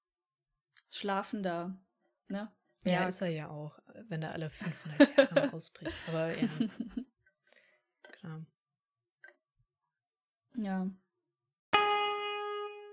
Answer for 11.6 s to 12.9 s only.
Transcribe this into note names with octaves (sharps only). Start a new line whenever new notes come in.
G#4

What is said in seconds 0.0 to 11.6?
schlafender, ne? Ja, ja, ist er ja auch, wenn er alle 500 Jahre ausbricht. Aber ja. Klar. Ja.